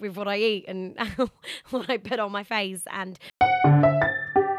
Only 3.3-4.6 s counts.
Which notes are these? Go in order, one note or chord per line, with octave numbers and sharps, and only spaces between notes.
F#5
D3
E5
A6
G4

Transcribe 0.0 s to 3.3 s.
with what I eat and what I put on my face and